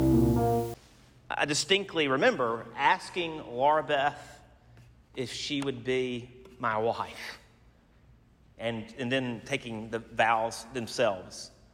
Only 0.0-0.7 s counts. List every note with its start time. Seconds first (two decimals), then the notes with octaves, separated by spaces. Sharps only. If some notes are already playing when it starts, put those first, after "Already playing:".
Already playing: C2
0.12 A#2
0.36 A#3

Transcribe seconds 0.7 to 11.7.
I distinctly remember asking Laura Beth if she would be my wife and, and then taking the vows themselves.